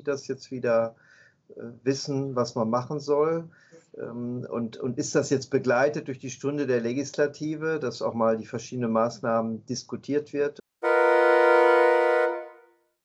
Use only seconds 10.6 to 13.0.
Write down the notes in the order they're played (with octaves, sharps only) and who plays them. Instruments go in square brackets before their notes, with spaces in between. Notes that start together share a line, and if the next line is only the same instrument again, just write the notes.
[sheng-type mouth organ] F4 A#4 B4 D#5 F#5